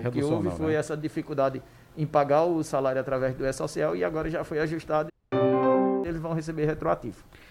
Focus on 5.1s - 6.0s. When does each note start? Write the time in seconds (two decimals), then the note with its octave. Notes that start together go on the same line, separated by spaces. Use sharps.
5.32 C3 D5
5.53 C4
5.63 C5
5.74 G3